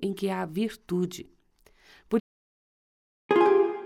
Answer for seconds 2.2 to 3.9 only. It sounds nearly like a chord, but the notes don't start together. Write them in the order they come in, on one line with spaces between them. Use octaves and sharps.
G#4 F4 G#5 G4